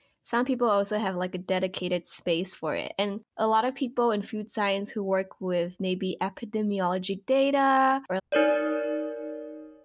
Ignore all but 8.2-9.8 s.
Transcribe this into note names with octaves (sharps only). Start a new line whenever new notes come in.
D#4 A#4 C#5 D5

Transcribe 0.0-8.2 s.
some people also have like a dedicated space for it. And a lot of people in food science who work with maybe epidemiology data or